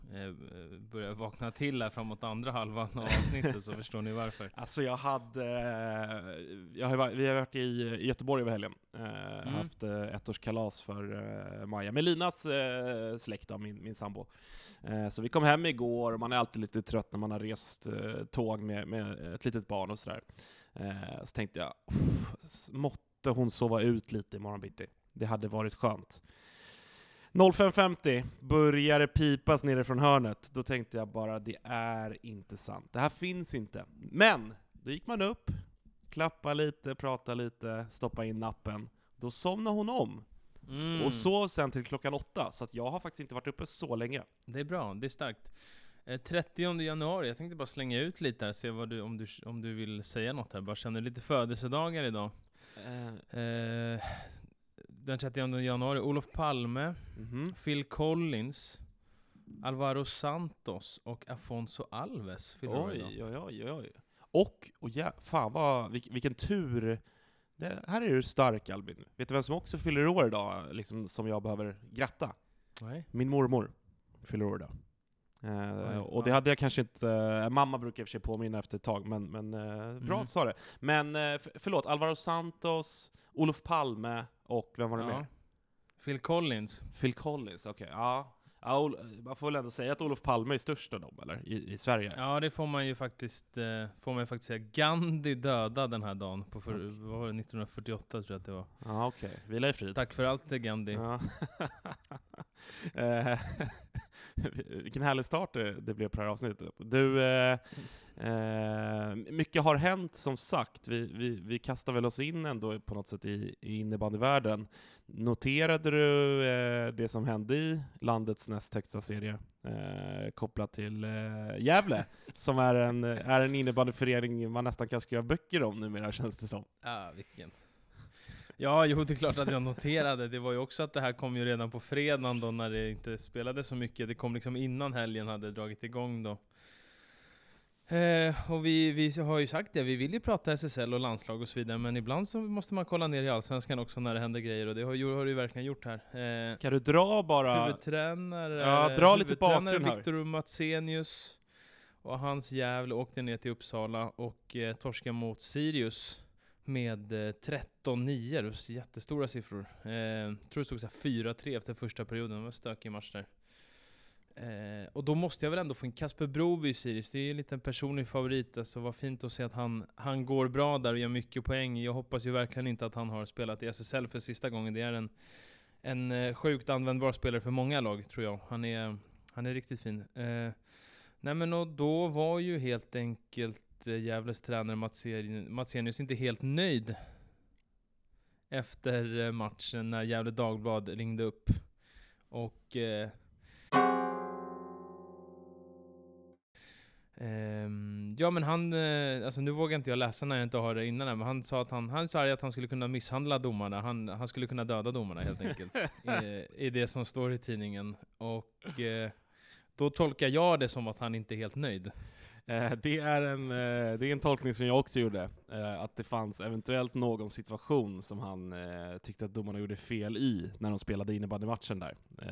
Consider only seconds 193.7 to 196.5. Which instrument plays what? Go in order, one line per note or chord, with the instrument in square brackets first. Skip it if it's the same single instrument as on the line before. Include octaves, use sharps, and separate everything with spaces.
[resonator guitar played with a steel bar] F2 F#3 C4 G4 G#4 F#5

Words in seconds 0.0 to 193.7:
eh, börjar vakna till här framåt andra halvan av avsnittet så förstår ni varför. Alltså jag hade, eh, jag har, vi har varit i, Göteborg över helgen, eh, haft eh, ettårskalas för eh, Maja, med Linas eh, släkt då, min, min sambo. Eh, så vi kom hem igår, och man är alltid lite trött när man har rest eh, tåg med, med ett litet barn och sådär. Så tänkte jag, "Uff, måtte hon sova ut lite imorgon bitti. Det hade varit skönt. 05.50 börjar det pipas nere från hörnet. Då tänkte jag bara, det är inte sant. Det här finns inte. Men, då gick man upp, klappa lite, prata lite, stoppa in nappen. Då somnade hon om. Mm. Och sov sen till klockan åtta, så att jag har faktiskt inte varit uppe så länge. Det är bra, det är starkt. Eh, 30 januari, jag tänkte bara slänga ut lite här, se vad du, om, du, om du vill säga något här. Bara känner du lite födelsedagar idag? Eh, den 30 januari, Olof Palme, Mhm. Phil Collins, Alvaro Santos och Afonso Alves fyller år idag. Oj, oj, oj, oj. Och, och ja, fan vad, vilk, vilken tur. Det, här är du stark Albin. Vet du vem som också fyller år idag, liksom, som jag behöver gratta? Nej. Min mormor fyller år idag. Eh, och det ja. hade jag kanske inte... eh, mamma brukar i och för sig påminna efter ett tag, men, men bra Mm. att du sa det. Men f- förlåt, Alvaro Santos, Olof Palme och vem var det Ja. mer? Phil Collins. Phil Collins, okej. Ja. Ja, Ol- man får väl ändå säga att Olof Palme är störst av dem, eller? I, i Sverige? Ja, det får man ju faktiskt, får man faktiskt säga. Gandhi dödad den här dagen, på för, Okej. vad var det, 1948 tror jag att det var. Ja, okej. Vila i frid. Tack för allt Gandhi. Ja. Eh, Vilken härlig start det, blev på det här avsnittet. Du, eh, eh, mycket har hänt som sagt. Vi, vi, vi kastar väl oss in ändå på något sätt i, i innebandyvärlden. Noterade du eh, det som hände i landets näst högsta serie eh, kopplat till eh, Gävle, som är en, är en innebandyförening man nästan kan skriva böcker om numera känns det som. Ja, vilken. Ja, jo det är klart att jag noterade. Det var ju också att det här kom ju redan på fredagen då när det inte spelade så mycket. Det kom liksom innan helgen hade dragit igång då. Eh, och vi, vi har ju sagt det, vi vill ju prata SSL och landslag och så vidare, men ibland så måste man kolla ner i Allsvenskan också när det händer grejer, och det har, har du ju verkligen gjort här. Eh, Kan du dra bara... Huvudtränare, Ja, dra lite bakgrund här. Viktor Matsenius och hans Gävle åkte ner till Uppsala och eh, torskade mot Sirius med eh, 13-9, det var jättestora siffror. Eh, tror det stod 4-3 efter första perioden, det var en stökig match där. Eh, och då måste jag väl ändå få in Kasper Broby i Sirius, det är ju en liten personlig favorit, alltså vad fint att se att han, han går bra där och gör mycket poäng. Jag hoppas ju verkligen inte att han har spelat i SSL för sista gången, det är en en eh, sjukt användbar spelare för många lag, tror jag. Han är, han är riktigt fin. Eh, nej men och då var ju helt enkelt eh, Gävles tränare Matsenius inte helt nöjd efter eh, matchen när Gävle Dagblad ringde upp. Och eh,